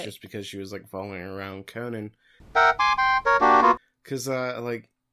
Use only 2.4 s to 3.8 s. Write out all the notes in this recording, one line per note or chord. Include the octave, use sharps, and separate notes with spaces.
A#4 E5 F#5 G5
G#5 C6 D6
G5 C6
A#4 C#5
A#3 D4 F#4 G4
A#3 B3 F4 F#4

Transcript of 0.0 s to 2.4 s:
just because she was like following around Conan.